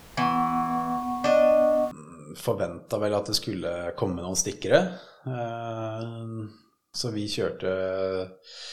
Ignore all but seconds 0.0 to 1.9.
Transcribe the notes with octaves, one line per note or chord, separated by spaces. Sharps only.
E3 B3 F#5 C#6
D4 D#5